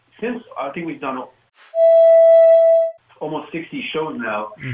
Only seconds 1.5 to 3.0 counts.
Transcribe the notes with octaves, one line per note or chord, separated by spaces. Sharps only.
E5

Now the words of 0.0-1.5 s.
since I think we've done